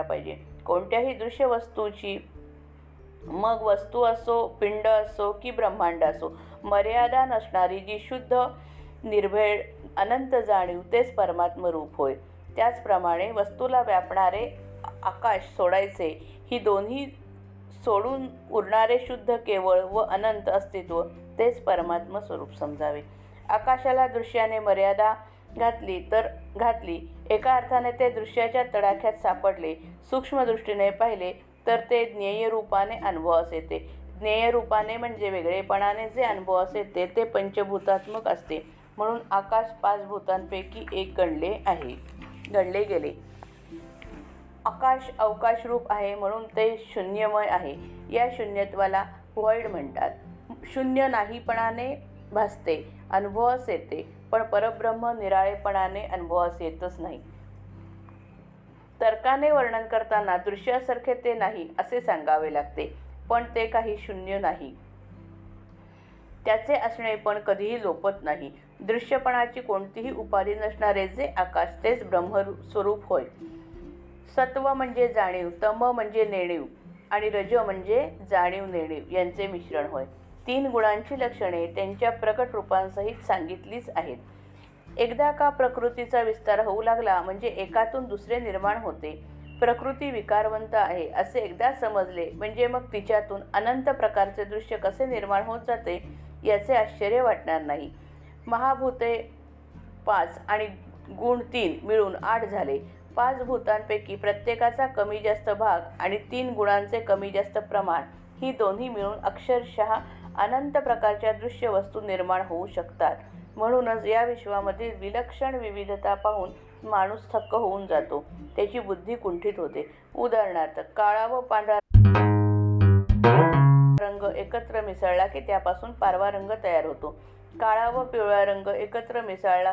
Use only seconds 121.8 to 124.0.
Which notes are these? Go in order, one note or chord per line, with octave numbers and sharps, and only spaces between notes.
G#2
G2
G#2
G2
G#2
A#2
E3
C#3